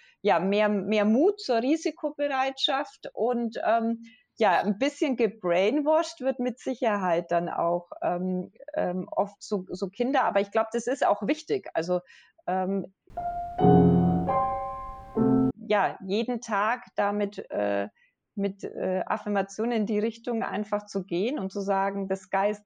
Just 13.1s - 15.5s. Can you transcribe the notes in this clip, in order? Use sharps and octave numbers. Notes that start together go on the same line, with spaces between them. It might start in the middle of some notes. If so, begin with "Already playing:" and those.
F5
C2 F#2 F3 G#4 F#5
C#5 G5 C6
C3 A3 F#4